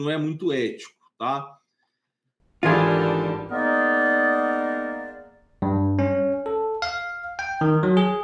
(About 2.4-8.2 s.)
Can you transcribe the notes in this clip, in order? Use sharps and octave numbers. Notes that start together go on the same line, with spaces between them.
G#1 D3 E3 G3 F4 G#4 D6
G#3 A#3 B3 D#4 A#4 D5
G2
C#4
A4
F5
G5
D#3
F#3
G#4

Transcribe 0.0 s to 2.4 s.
não é muito ético, tá?